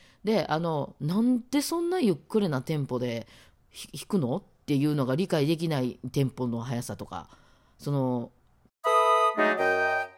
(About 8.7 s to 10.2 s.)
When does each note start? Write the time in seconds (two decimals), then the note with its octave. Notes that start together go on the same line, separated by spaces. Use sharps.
8.85 A4 B4 E5 B5 D#6
9.37 F#3 G#3 A3 D4 D#4
9.58 F#2 D#5 G5